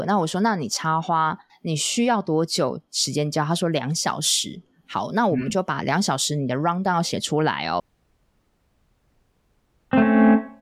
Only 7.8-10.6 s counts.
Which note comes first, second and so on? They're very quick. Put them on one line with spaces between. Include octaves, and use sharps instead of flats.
C4 A3 C#4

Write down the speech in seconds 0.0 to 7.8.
那我说，那你插花。你需要多久时间教？他说两小时。好，那我们就把两小时你的 round down 要写出来哦。